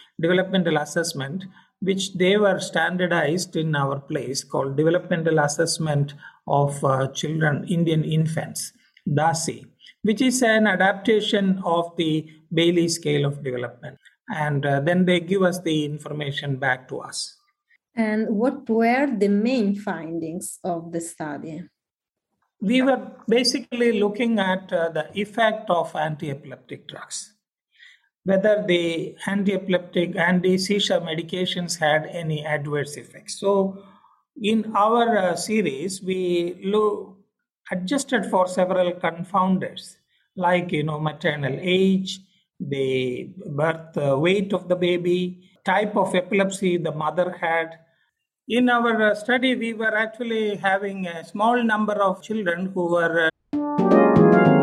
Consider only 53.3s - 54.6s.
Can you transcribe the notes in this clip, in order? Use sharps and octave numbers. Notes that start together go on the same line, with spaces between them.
D4
F#3 A#3 G4
G#3 A#3 C#4 F4 D#5
E3 F#3 G#3 A#3 F4 G#4
F#3 A3 F5
D#3 C4